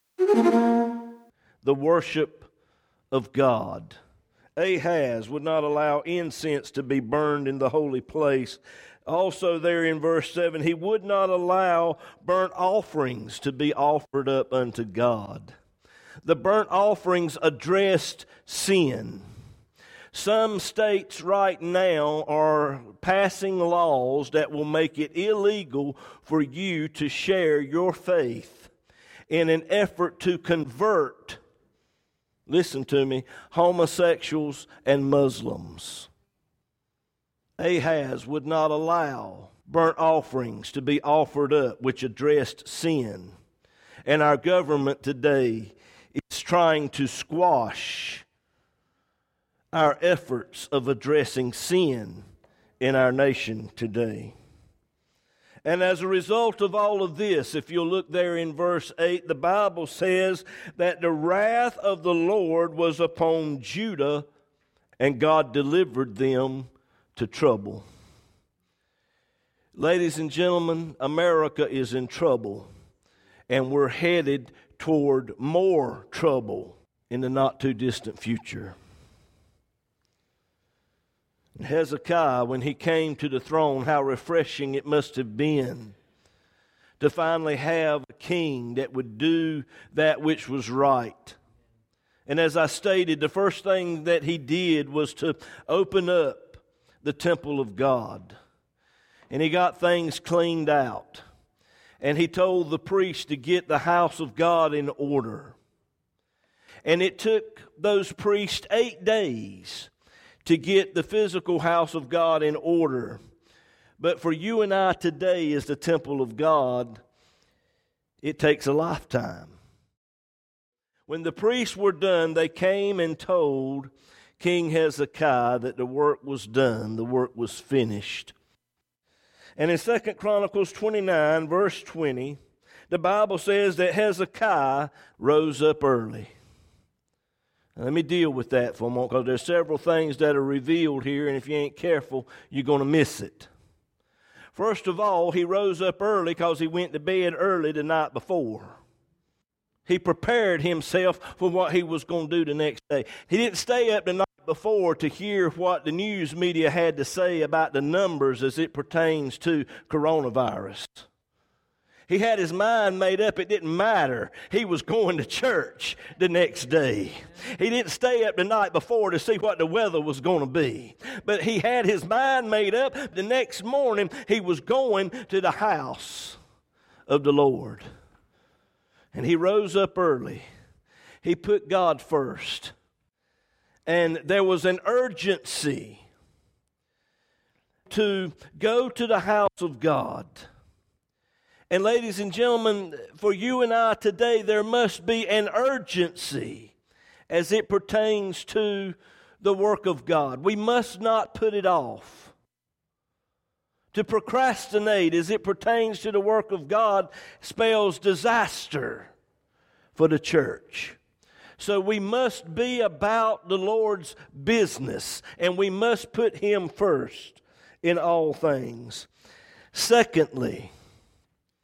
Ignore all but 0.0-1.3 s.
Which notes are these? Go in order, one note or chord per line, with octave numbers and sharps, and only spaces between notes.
F#4
G#4
A#3
F4
A#3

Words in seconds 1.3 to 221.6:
the worship of God. Ahaz would not allow incense to be burned in the holy place. Also, there in verse 7, he would not allow burnt offerings to be offered up unto God. The burnt offerings addressed sin. Some states right now are passing laws that will make it illegal for you to share your faith in an effort to convert, listen to me, homosexuals and Muslims. Ahaz would not allow burnt offerings to be offered up which addressed sin. And our government today is trying to squash our efforts of addressing sin in our nation today. And as a result of all of this, if you'll look there in verse 8, the Bible says that the wrath of the Lord was upon Judah and God delivered them to trouble. Ladies and gentlemen, America is in trouble and we're headed toward more trouble in the not too distant future. Hezekiah, when he came to the throne, how refreshing it must have been to finally have a king that would do that which was right. And as I stated, the first thing that he did was to open up the temple of God. And he got things cleaned out. And he told the priest to get the house of God in order. And it took those priests eight days to get the physical house of God in order. But for you and I today, as the temple of God, it takes a lifetime. When the priests were done, they came and told King Hezekiah that the work was done, the work was finished. And in Second Chronicles 29, verse 20, the Bible says that Hezekiah rose up early. Let me deal with that for a moment because there's several things that are revealed here, and if you ain't careful, you're going to miss it. First of all, he rose up early because he went to bed early the night before. He prepared himself for what he was going to do the next day. He didn't stay up the night before to hear what the news media had to say about the numbers as it pertains to coronavirus. He had his mind made up. It didn't matter. He was going to church the next day. He didn't stay up the night before to see what the weather was going to be. But he had his mind made up. The next morning, he was going to the house of the Lord. And he rose up early. He put God first. And there was an urgency to go to the house of God. And, ladies and gentlemen, for you and I today, there must be an urgency as it pertains to the work of God. We must not put it off. To procrastinate as it pertains to the work of God spells disaster for the church. So we must be about the Lord's business and we must put Him first in all things. Secondly,